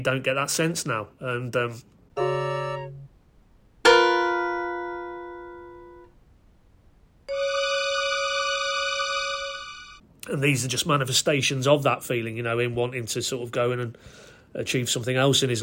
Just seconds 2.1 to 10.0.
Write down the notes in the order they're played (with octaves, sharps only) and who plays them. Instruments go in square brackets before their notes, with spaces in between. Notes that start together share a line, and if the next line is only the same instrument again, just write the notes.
[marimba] C#3 F5 [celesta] F#4 G#4 [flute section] C#5 A#5 [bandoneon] D5 E6
[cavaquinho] F4 A#4 B4
[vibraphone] C#5 [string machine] D6 D#6 F#6